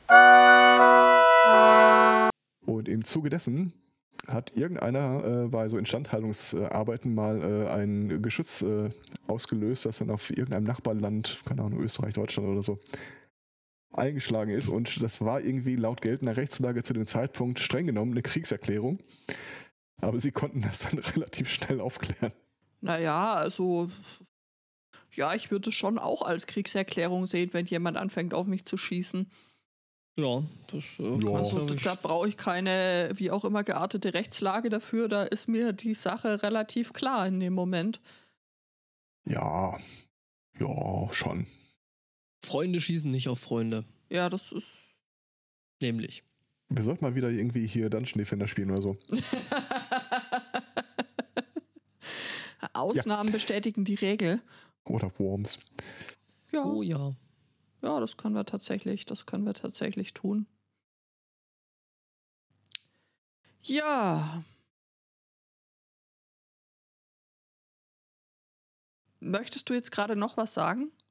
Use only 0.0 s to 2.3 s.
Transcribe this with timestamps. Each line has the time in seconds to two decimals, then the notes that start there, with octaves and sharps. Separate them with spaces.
0.11 B3 F#4 D5 F#5
0.79 B4 E5
1.47 A3 F#4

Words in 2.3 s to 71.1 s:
Und im Zuge dessen hat irgendeiner äh, bei so Instandhaltungsarbeiten mal äh, ein Geschütz äh, ausgelöst, das dann auf irgendeinem Nachbarland, keine Ahnung, Österreich, Deutschland oder so, eingeschlagen ist. Und das war irgendwie laut geltender Rechtslage zu dem Zeitpunkt streng genommen eine Kriegserklärung. Aber sie konnten das dann relativ schnell aufklären. Naja, also ja, ich würde es schon auch als Kriegserklärung sehen, wenn jemand anfängt, auf mich zu schießen. Ja, das äh, ja. Also da, da brauche ich keine, wie auch immer, geartete Rechtslage dafür. Da ist mir die Sache relativ klar in dem Moment. Ja, ja, schon. Freunde schießen nicht auf Freunde. Ja, das ist. Nämlich. Wir sollten mal wieder irgendwie hier Dungeon Defender spielen oder so. Ausnahmen ja. bestätigen die Regel. Oder Worms. Ja. Oh ja. Ja, das können wir tatsächlich, das können wir tatsächlich tun. Ja. Möchtest du jetzt gerade noch was sagen?